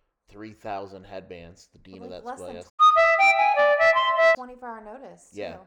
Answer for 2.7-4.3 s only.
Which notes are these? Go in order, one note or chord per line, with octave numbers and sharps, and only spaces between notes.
D#6
E5
G5
G#5
D5
E5
C6
E5